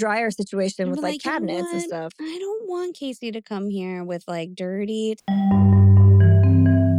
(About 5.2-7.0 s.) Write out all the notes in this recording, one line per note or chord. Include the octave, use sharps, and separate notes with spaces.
G3
G2
G2
G2
E3
C4
E3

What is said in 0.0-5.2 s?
dryer situation with like, like cabinets and stuff. I don't want Casey to come here with like dirty